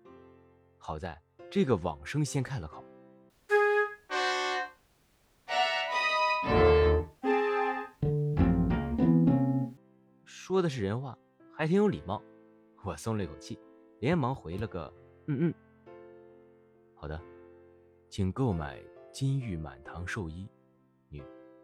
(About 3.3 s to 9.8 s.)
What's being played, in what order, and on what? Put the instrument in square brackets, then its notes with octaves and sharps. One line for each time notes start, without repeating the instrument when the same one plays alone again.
[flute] G#4
[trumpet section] D4 F#4 C5
[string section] D5 E5 F#5 A#5
D#5 B5 D#6
D#2 A#2 D3 A4
[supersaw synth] C4 G#4 A5 [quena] G5
[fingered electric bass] D3
A1 F#2 F3 C4
C#2 A#3
E3 F#3 B3 C4
C3 A#3 C4 C#4